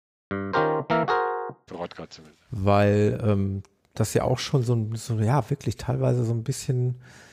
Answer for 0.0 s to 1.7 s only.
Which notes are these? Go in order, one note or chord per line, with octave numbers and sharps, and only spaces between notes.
G2
D#3 C#4 F4 G4 A#4 C5
E3 A#3 A#4 E5
F#4 G#4 A#4 C5